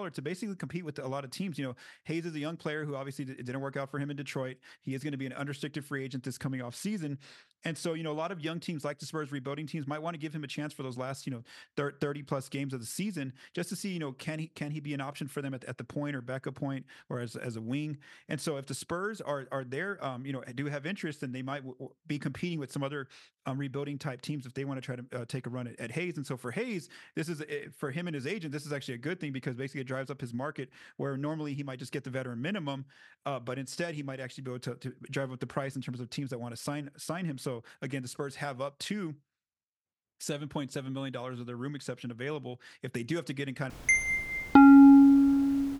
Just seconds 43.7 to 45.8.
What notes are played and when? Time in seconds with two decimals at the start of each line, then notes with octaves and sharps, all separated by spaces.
43.89 C7
44.55 C#4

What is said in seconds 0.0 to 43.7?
to basically compete with a lot of teams. You know, Hayes is a young player who obviously it didn't work out for him in Detroit. He is going to be an unrestricted free agent this coming off season. And so, you know, a lot of young teams like the Spurs rebuilding teams might want to give him a chance for those last, you know, 30 plus games of the season just to see, you know, can he can he be an option for them at, at the point or backup point or as, as a wing? And so if the Spurs are are there, um, you know, do have interest, then they might w- be competing with some other um, rebuilding type teams if they want to try to uh, take a run at, at, Hayes. And so for Hayes, this is for him and his agent, this is actually a good thing because basically it drives up his market where normally he might just get the veteran minimum, uh, but instead he might actually be able to, to drive up the price in terms of teams that want to sign sign him. So again, the Spurs have up to $7.7 million of their room exception available if they do have to get in kind